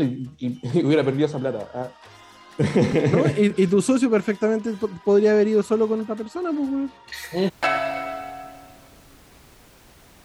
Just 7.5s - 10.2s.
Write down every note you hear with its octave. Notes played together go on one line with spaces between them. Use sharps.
C#3 E5 F#5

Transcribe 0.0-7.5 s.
y, y- y hubiera perdido esa plata. ah. ¿No? y, y tu socio perfectamente po- podría haber ido solo con otra persona, pues.